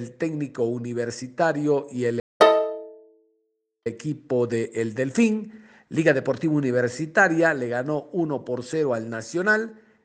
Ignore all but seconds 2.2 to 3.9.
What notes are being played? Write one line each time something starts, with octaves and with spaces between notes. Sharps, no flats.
E4 A4 D#5